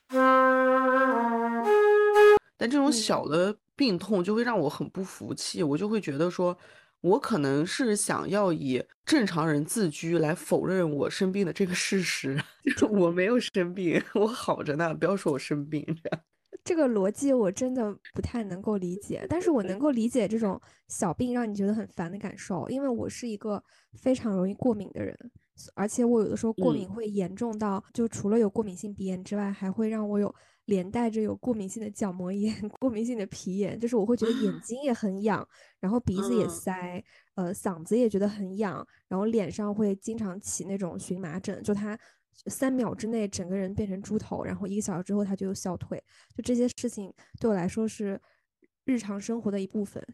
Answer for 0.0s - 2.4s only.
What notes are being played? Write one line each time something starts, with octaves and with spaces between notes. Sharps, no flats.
C4
A#3
G#4
G#4